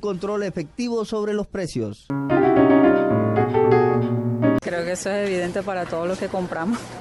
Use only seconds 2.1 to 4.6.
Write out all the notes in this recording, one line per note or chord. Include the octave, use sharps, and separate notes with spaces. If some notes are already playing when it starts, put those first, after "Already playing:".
Already playing: C#3
C3 D#4 F4
G4
E4 F#4
C3 C#4 D#4
C#4 D#4
G3 D#4 F4
A2
B2 F#4 G#4
G4 A4
B2
F#4 G#4
A#2
A#2
G3 C#4 D#4